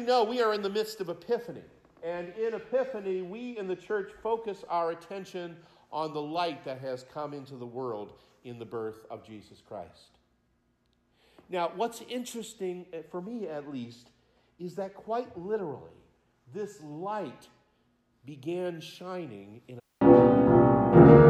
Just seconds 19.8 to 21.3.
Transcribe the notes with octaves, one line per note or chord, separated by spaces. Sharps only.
C2 A#2 F3 B3 C#4
C2 A#2 F3
D2 C#3 F3 A#3
A#3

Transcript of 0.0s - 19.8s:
know, we are in the midst of Epiphany. And in Epiphany, we in the church focus our attention on the light that has come into the world in the birth of Jesus Christ. Now, what's interesting, eh, for me at least, is that quite literally, this light began shining in